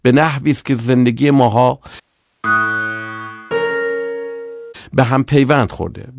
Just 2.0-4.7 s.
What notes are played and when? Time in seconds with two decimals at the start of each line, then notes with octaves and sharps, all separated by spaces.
2.44 A2 D#6 F#6
3.51 C#4 A#4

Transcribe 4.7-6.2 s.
به هم پیوند خورده.